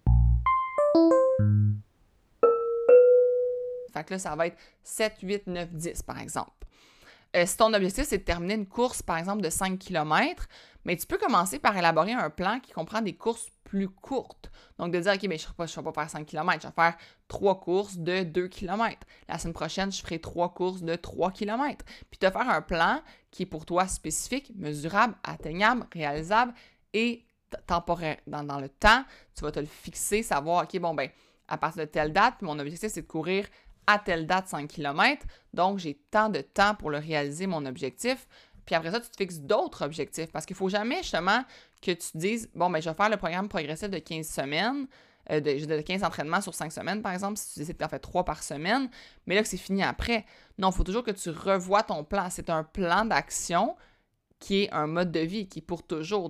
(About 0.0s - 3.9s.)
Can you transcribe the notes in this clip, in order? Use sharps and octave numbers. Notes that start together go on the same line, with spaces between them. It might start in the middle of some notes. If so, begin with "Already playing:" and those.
A#1
C6
D5
E4
C5
G#2
A#4
B4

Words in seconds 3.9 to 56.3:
Fait que là, ça va être 7, 8, 9, 10, par exemple. Euh, si ton objectif, c'est de terminer une course, par exemple, de 5 km, mais tu peux commencer par élaborer un plan qui comprend des courses plus courtes. Donc, de dire, OK, mais je ne vais, pas faire 5 km, je vais faire 3 courses de 2 km. La semaine prochaine, je ferai 3 courses de 3 km. Puis, te faire un plan qui est pour toi spécifique, mesurable, atteignable, réalisable et temporaire. Dans, dans le temps, tu vas te le fixer, savoir, OK, bon, ben, à partir de telle date, mon objectif, c'est de courir à telle date 5 km, donc j'ai tant de temps pour le réaliser, mon objectif. Puis après ça, tu te fixes d'autres objectifs parce qu'il ne faut jamais justement que tu te dises, bon, ben, je vais faire le programme progressif de 15 semaines, euh, de, 15 entraînements sur 5 semaines, par exemple, si tu décides d'en faire 3 par semaine, mais là que c'est fini après. Non, il faut toujours que tu revoies ton plan. C'est un plan d'action qui est un mode de vie, qui est pour toujours.